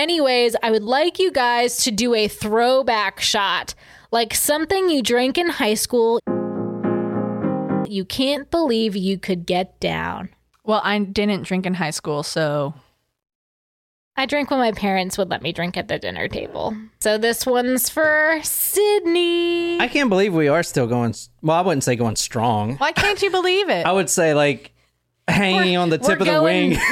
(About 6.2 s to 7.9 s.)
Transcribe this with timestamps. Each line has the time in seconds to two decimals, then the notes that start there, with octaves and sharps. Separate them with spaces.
6.27 A#2 F3 G#3 C4
6.55 A#2 F3 G#3 C4
6.84 A#2 F3 G#3 C4
7.13 A#2 F3 G#3 C4
7.42 D#3 G3 C4
7.69 D#3 G3 C4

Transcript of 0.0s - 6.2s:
anyways, I would like you guys to do a throwback shot, like something you drank in high school.